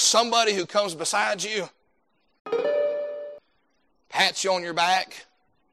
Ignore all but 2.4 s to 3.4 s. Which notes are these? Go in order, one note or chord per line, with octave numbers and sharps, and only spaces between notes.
G#4
A#4
B4
D5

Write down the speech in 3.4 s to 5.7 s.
pats you on your back,